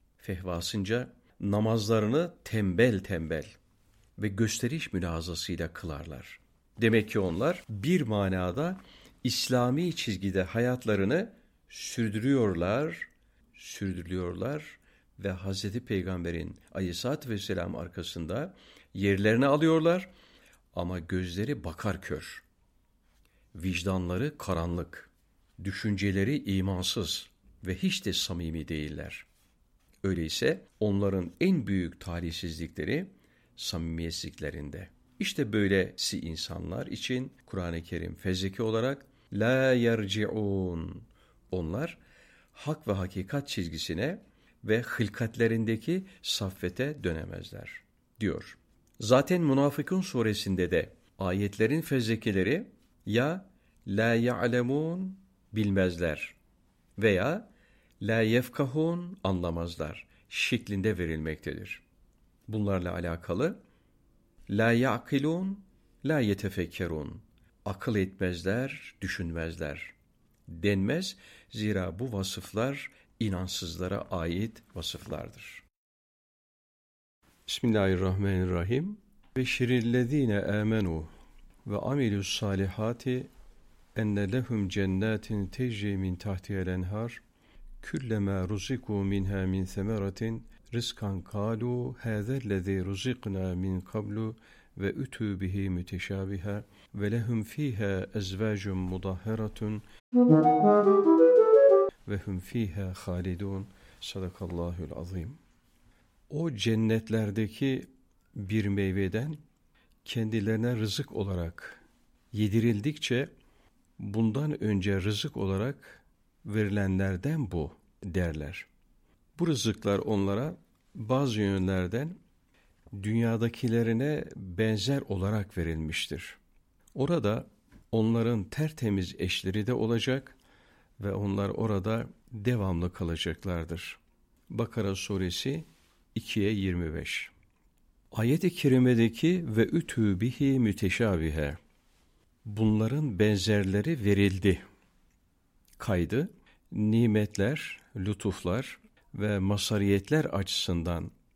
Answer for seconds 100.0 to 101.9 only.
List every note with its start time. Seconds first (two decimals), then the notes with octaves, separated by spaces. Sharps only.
100.13 B3
100.28 D#3
100.44 F#5
100.62 G#3
100.84 G4
101.04 E4
101.18 B4
101.36 A4
101.54 C#5
101.70 G4